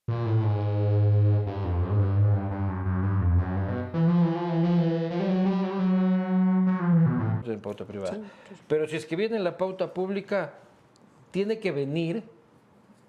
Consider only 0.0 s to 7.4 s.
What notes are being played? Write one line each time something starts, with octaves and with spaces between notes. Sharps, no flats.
A#2
A2
G#2
G2
F2
F#2
G#2
G2
G#2
G2
G2
F#2
F#2
G2
F2
F#2
G2
B2
E3
F3
E3
F3
E3
F3
E3
F3
G3
F#3
G3
F#3
G3
F#3
F#3
F3
E3
B2
A2